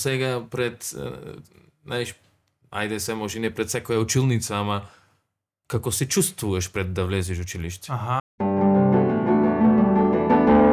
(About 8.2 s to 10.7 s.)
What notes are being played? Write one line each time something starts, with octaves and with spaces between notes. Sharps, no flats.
G2
D3 G3
C3
E3 B3 F#4 A4
A2
E3 A3 D4 F#4
E2
B2 A3
G3
D4 A4
E3
B3 D4 A4
D2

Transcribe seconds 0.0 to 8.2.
сега пред знаеш, ајде се може не пред секоја училница, ама како се чувствуваш пред да влезеш училиште. Аха,